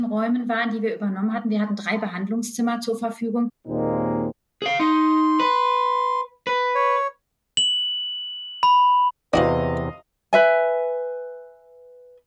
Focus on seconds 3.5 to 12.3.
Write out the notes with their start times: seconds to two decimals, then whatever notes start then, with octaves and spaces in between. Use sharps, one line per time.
3.66 D#2 A#2 G#3 A#3 C4 D#4
4.62 G#4 F5
4.80 D#4 C6
5.40 B4
6.47 B4
6.75 C#5
7.57 F#7
8.63 B5
9.33 E2 C3 D4 E4 F#4 B4 D#5 F5
10.33 B4 E5 G#5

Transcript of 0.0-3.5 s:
Räumen waren, die wir übernommen hatten, wir hatten drei Behandlungszimmer zur Verfügung.